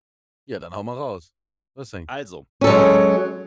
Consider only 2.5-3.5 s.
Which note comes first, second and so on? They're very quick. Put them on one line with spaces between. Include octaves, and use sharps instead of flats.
C#4 A4 F#3 G#3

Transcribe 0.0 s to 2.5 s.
Ja, dann hau mal raus. Was denn? Also.